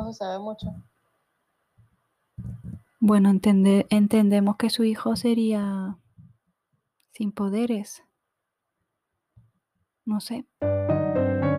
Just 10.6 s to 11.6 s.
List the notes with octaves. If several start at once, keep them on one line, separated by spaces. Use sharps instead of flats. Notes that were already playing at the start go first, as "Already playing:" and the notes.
G2 D4 D5
D3 F#3 D#4 D#5
G2 C4 C5
D3 C#4 C#5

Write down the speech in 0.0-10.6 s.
se sabe mucho. Bueno, entende- entendemos que su hijo sería sin poderes. No sé,